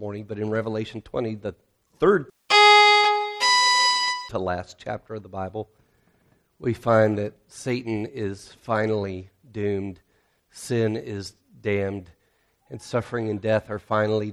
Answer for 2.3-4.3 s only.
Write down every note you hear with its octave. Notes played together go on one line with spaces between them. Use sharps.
G#4
B5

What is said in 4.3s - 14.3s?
to last chapter of the Bible, we find that Satan is finally doomed, sin is damned, and suffering and death are finally